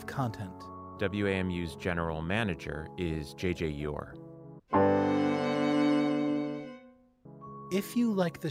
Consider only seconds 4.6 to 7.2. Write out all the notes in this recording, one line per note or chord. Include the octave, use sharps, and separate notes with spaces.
G2 D3 B3 D4 C5 F#5 C6